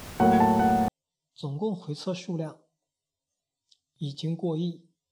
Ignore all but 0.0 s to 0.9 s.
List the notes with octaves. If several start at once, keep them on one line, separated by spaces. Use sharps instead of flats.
A2 F#3 A#3 F#5
A5
F#5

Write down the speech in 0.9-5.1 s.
总共回测数量已经过亿，